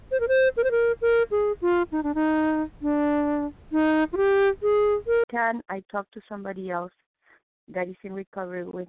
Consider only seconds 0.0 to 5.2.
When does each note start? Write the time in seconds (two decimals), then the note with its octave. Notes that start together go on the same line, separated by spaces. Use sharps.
0.11 C5
0.20 A#4
0.28 C5
0.57 A#4
0.64 C5
0.71 A#4
1.02 A#4
1.31 G#4
1.62 F4
1.92 D#4
2.03 D4
2.15 D#4
2.82 D4
3.72 D#4
4.13 F4
4.17 G4
4.63 G#4
5.07 A#4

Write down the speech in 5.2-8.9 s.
can, I talk to somebody else that is in recovery with